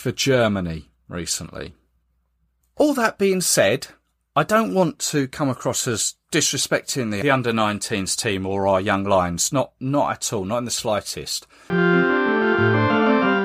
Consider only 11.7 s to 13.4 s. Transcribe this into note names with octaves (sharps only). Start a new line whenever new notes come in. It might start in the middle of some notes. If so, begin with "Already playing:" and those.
Already playing: F3 G4
F4
C4
D4
A3
F4
A2 G4
D4 C5
A3 F5
F5
C4 D5
G3 F5